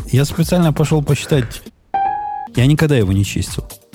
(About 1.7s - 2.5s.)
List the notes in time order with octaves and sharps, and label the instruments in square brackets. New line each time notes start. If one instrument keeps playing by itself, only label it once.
[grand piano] G5
G#5